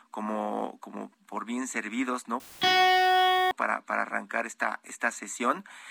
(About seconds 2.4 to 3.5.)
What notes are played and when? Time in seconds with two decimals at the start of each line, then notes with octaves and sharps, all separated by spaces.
2.63 F#4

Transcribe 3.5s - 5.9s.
Para, para arrancar esta, esta sesión.